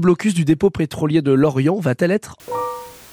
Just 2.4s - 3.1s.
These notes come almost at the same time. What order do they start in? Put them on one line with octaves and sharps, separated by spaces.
B4 A#5 D6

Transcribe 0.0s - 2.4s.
blocus du dépôt pétrolier de Lorient va-t-elle être